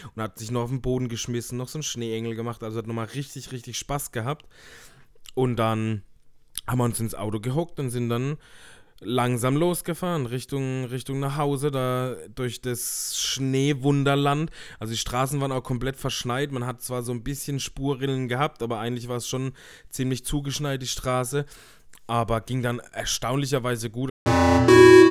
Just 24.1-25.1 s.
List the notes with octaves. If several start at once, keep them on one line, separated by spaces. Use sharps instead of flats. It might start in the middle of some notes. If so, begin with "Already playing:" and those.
F2 A#2
E4 F#4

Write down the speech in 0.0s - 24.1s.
und hat sich noch auf den Boden geschmissen, noch so einen Schneeengel gemacht, also hat nochmal richtig, richtig Spaß gehabt. Und dann haben wir uns ins Auto gehockt und sind dann langsam losgefahren, Richtung, Richtung nach Hause, da durch das Schneewunderland. Also die Straßen waren auch komplett verschneit. Man hat zwar so ein bisschen Spurrillen gehabt, aber eigentlich war es schon ziemlich zugeschneit, die Straße. Aber ging dann erstaunlicherweise gut.